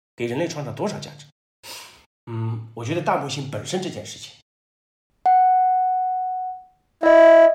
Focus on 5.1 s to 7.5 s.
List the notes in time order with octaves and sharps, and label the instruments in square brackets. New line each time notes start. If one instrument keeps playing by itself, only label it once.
[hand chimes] F#5
[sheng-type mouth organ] E4 [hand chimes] D#5 E5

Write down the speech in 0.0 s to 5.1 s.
给人类创造多少价值？嗯，我觉得大模型本身这件事情。